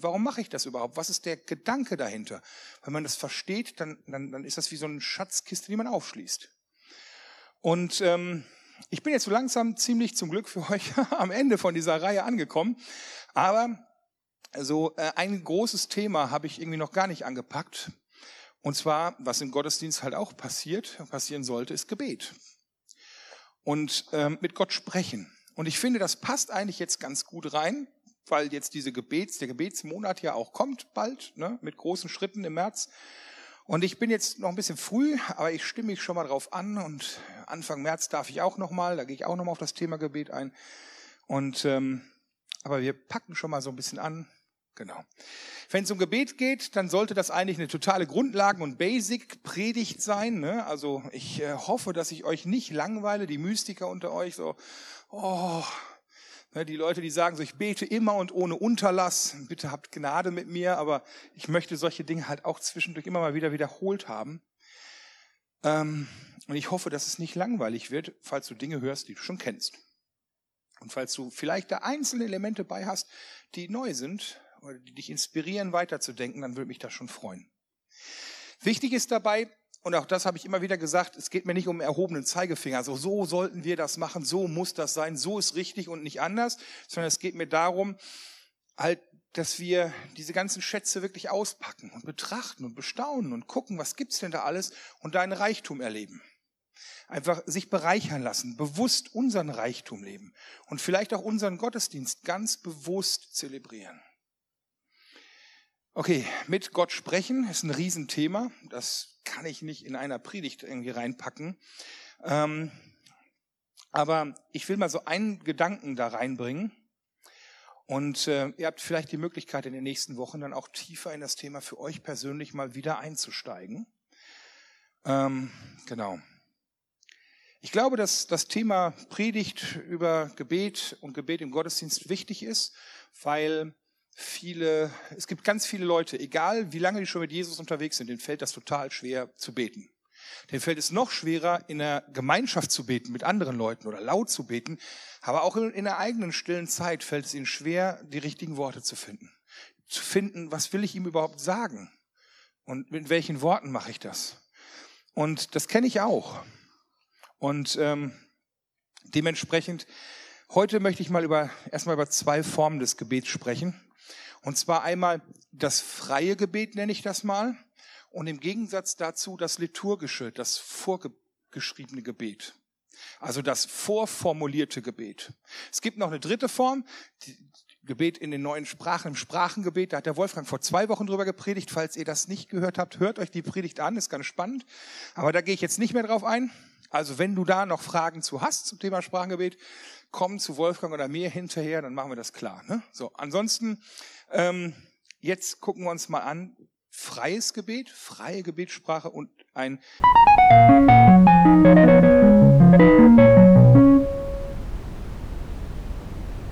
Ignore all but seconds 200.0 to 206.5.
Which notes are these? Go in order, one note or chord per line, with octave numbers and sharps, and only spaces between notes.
B5
A#5
G#5
F#5
A#2 F5
C#4
A#2 F#5
F#3
F3 G#5
D#4
F3 C#5
D#5
B3 C#5
B3 C#5
G#3
C#3
F3
C#5
D#4 B4
A#3
A#2 C#5
F#3
B2
C#4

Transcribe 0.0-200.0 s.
Warum mache ich das überhaupt? Was ist der Gedanke dahinter? Wenn man das versteht, dann, dann, dann ist das wie so eine Schatzkiste, die man aufschließt. Und ähm, ich bin jetzt so langsam ziemlich zum Glück für euch am Ende von dieser Reihe angekommen. Aber so äh, ein großes Thema habe ich irgendwie noch gar nicht angepackt. Und zwar, was im Gottesdienst halt auch passiert, passieren sollte, ist Gebet. Und ähm, mit Gott sprechen. Und ich finde, das passt eigentlich jetzt ganz gut rein, weil jetzt diese Gebets, der Gebetsmonat ja auch kommt bald, ne, mit großen Schritten im März. Und ich bin jetzt noch ein bisschen früh, aber ich stimme mich schon mal drauf an und Anfang März darf ich auch noch mal, da gehe ich auch noch mal auf das Thema Gebet ein. Und ähm, aber wir packen schon mal so ein bisschen an. Genau. Wenn es um Gebet geht, dann sollte das eigentlich eine totale Grundlagen- und Basic-Predigt sein. Ne? Also ich äh, hoffe, dass ich euch nicht langweile, die Mystiker unter euch so, oh, Ne, die Leute, die sagen so, ich bete immer und ohne Unterlass, bitte habt Gnade mit mir, aber ich möchte solche Dinge halt auch zwischendurch immer mal wieder wiederholt haben. Ähm, und ich hoffe, dass es nicht langweilig wird, falls du Dinge hörst, die du schon kennst. Und falls du vielleicht da einzelne Elemente bei hast, die neu sind oder die dich inspirieren, weiterzudenken, dann würde mich das schon freuen. Wichtig ist dabei, und auch das habe ich immer wieder gesagt, es geht mir nicht um erhobenen Zeigefinger, so, so sollten wir das machen, so muss das sein, so ist richtig und nicht anders, sondern es geht mir darum, halt, dass wir diese ganzen Schätze wirklich auspacken und betrachten und bestaunen und gucken, was gibt's denn da alles und deinen Reichtum erleben. Einfach sich bereichern lassen, bewusst unseren Reichtum leben und vielleicht auch unseren Gottesdienst ganz bewusst zelebrieren. Okay, mit Gott sprechen ist ein Riesenthema. Das kann ich nicht in einer Predigt irgendwie reinpacken. Ähm, aber ich will mal so einen Gedanken da reinbringen. Und äh, ihr habt vielleicht die Möglichkeit in den nächsten Wochen dann auch tiefer in das Thema für euch persönlich mal wieder einzusteigen. Ähm, genau. Ich glaube, dass das Thema Predigt über Gebet und Gebet im Gottesdienst wichtig ist, weil viele, es gibt ganz viele Leute, egal wie lange die schon mit Jesus unterwegs sind, denen fällt das total schwer zu beten. Denen fällt es noch schwerer, in der Gemeinschaft zu beten, mit anderen Leuten oder laut zu beten. Aber auch in der eigenen stillen Zeit fällt es ihnen schwer, die richtigen Worte zu finden. Zu finden, was will ich ihm überhaupt sagen? Und mit welchen Worten mache ich das? Und das kenne ich auch. Und ähm, dementsprechend, heute möchte ich mal über, erstmal über zwei Formen des Gebets sprechen. Und zwar einmal das freie Gebet nenne ich das mal und im Gegensatz dazu das liturgische, das vorgeschriebene Gebet. Also das vorformulierte Gebet. Es gibt noch eine dritte Form, Gebet in den neuen Sprachen, im Sprachengebet. Da hat der Wolfgang vor zwei Wochen drüber gepredigt. Falls ihr das nicht gehört habt, hört euch die Predigt an, ist ganz spannend. Aber da gehe ich jetzt nicht mehr drauf ein. Also wenn du da noch Fragen zu hast zum Thema Sprachengebet, komm zu Wolfgang oder mir hinterher, dann machen wir das klar. Ne? So, ansonsten ähm, jetzt gucken wir uns mal an, freies Gebet, freie Gebetssprache und ein